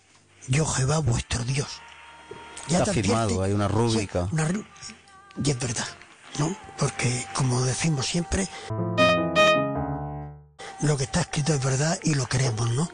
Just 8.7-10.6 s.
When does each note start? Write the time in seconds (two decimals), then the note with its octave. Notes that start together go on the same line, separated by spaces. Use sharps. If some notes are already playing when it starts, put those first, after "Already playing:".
Already playing: A2
8.78 F3
8.98 F2 D#5
9.17 E3
9.36 G#3 D#5
9.55 C#3
9.75 D2